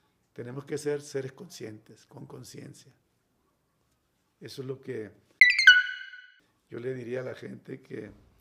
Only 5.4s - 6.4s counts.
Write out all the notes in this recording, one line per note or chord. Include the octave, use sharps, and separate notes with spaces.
B6
D7
C7
F#6